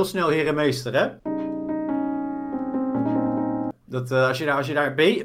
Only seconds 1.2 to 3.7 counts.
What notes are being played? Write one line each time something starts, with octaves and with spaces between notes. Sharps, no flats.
C#3 G3 D#4
D#4
C#4
C4
C4
A#2 G3 C#4
D#4
C4
C#4
D#4